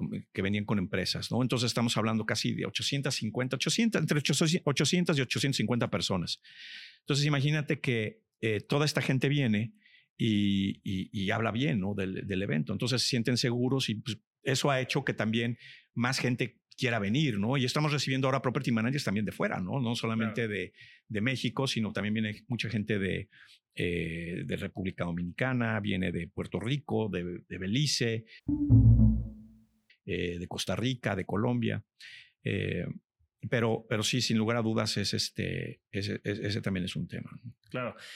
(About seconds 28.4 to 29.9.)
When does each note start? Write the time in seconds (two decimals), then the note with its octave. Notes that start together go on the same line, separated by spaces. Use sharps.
28.49 D4
28.70 A#1 A2 C4
28.85 A#3
28.99 A3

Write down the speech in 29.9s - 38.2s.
eh, de Costa Rica, de Colombia. Eh, pero, pero sí, sin lugar a dudas, es este, ese, ese también es un tema. Claro.